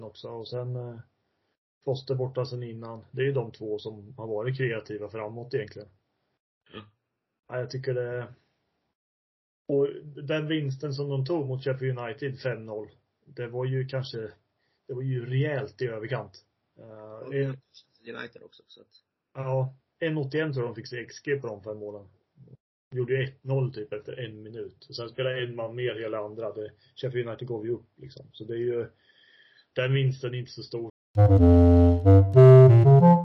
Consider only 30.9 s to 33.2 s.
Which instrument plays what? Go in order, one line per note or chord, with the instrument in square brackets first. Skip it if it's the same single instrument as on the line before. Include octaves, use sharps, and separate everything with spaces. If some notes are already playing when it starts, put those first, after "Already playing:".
[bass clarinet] G#2
G2
F2
G2
C3
A#2
C#3
F3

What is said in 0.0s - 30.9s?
också. Och sen uh, Foster borta sen innan. Det är ju de två som har varit kreativa framåt egentligen. Mm. Ja, jag tycker det och den vinsten som de tog mot Sheffield United 5-0. Det var ju kanske, det var ju rejält i överkant. Uh, en, United också, så att. ja, 1,81 tror jag de fick se XG på de fem målen. Gjorde ju 1-0 typ efter en minut. Och sen spelade en man mer hela andra. Det, Sheffield United gav ju upp liksom. Så det är ju, den vinsten är inte så stor